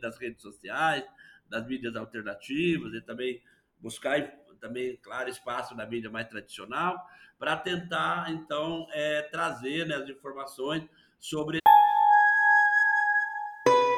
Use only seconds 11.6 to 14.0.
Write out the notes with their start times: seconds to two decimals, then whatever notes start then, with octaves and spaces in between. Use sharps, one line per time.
11.66 G#5 A5
12.11 G#6
13.66 B4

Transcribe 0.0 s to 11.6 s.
das redes sociais, das mídias alternativas e também buscar também, claro, espaço na mídia mais tradicional, para tentar, então, é, trazer né, as informações sobre